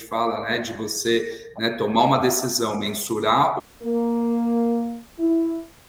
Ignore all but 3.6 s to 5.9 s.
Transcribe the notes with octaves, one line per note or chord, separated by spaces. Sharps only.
A#3
E4